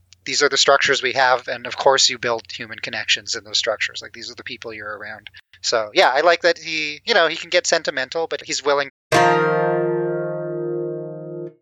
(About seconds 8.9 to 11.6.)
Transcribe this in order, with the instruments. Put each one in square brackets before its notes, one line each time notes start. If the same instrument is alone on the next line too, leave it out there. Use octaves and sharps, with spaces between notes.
[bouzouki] D#3 F3 A#4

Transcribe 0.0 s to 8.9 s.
these are the structures we have and of course you build human connections in those structures. Like these are the people you're around. So yeah i like that he you know he can get sentimental but he's willing